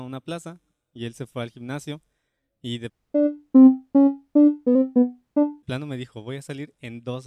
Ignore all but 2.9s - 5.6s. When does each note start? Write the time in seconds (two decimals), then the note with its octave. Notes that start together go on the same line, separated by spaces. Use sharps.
3.14 D4
3.54 C4
3.95 C#4
4.35 D4
4.66 B3
4.75 C4
4.96 B3
5.36 D4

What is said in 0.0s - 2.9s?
una plaza y él se fue al gimnasio y de